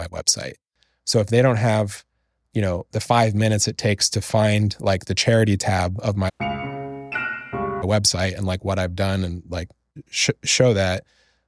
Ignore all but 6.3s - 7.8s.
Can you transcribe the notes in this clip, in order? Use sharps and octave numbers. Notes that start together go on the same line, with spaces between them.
C#2 C#7 F7
C#3
F6 F#6 A#6 C7 D7 E7
C#2 G3 C#6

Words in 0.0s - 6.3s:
my website. So if they don't have, you know, the five minutes it takes to find like the charity tab of my